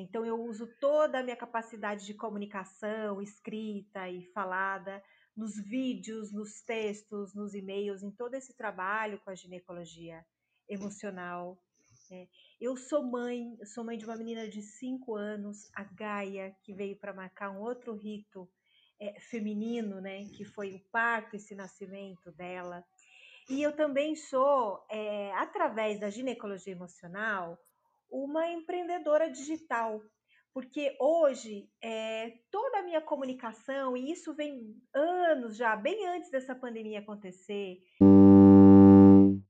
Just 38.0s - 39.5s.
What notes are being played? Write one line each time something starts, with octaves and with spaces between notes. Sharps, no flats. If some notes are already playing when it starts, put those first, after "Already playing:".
G2